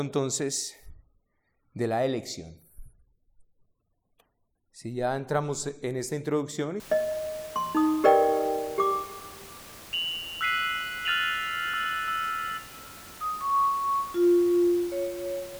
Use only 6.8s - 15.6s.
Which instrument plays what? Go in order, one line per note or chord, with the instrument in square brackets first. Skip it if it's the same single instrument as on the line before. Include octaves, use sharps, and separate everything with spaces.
[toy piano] D#5
C6
D#4 D#6
G4 A#4 B4 D5 D#5 G5
G4 D6
[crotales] F7 F#7
E6 F#6 B6 C7 D#7
F6 F#6 A6 D#7 F7 F#7
E6
E6
[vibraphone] D#6
C#6
F4
C#5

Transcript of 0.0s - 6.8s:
entonces de la elección. Si ya entramos en esta introducción